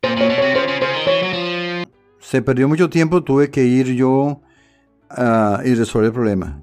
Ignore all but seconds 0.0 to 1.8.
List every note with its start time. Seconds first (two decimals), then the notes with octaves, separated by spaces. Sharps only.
0.04 A#2 C5
0.17 A#2 C#5
0.30 B2
0.38 C#5
0.42 C3
0.55 C#3 C5
0.68 C#3
0.81 C#3 C5
0.94 D#3
1.07 E3 C#5
1.23 F#3
1.33 F3